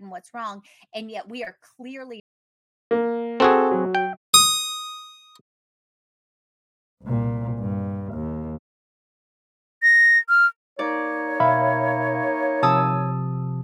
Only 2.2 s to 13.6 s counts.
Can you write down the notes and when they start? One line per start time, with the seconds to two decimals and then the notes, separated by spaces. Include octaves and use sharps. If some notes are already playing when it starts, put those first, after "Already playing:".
2.91 A#3
3.40 C4 F#4 G#4 A4
3.71 F#3
3.95 G5
4.34 D#6
7.03 C2 A#2
7.59 G2
8.14 D#2
9.83 A#6
10.29 F6
10.79 A#3 D#4 C#5 D5
11.40 B2 E5 F5 B5
12.63 C3 F3 A5 D#6 E6